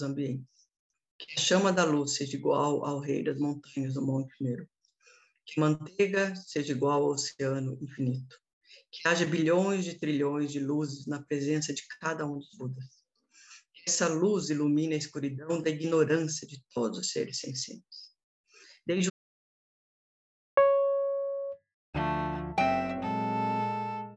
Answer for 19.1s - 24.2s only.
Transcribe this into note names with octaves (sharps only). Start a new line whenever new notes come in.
C#5
D2 D3 F3 A3
F#1 F#3 C4 E5 G5
A#2 G#3 A4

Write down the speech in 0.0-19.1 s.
ambientes. Que a chama da luz seja igual ao rei das montanhas do Monte Meru. Que manteiga seja igual ao oceano infinito que haja bilhões de trilhões de luzes na presença de cada um dos Budas. Que essa luz ilumine a escuridão da ignorância de todos os seres sencientes. Desde